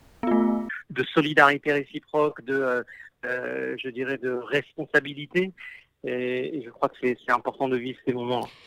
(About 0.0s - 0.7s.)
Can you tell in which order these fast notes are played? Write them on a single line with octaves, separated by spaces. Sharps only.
B3 F4 A3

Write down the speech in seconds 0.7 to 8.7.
de solidarité réciproque, de, je dirais, de responsabilité et, je crois que c'est important de vivre ces moments.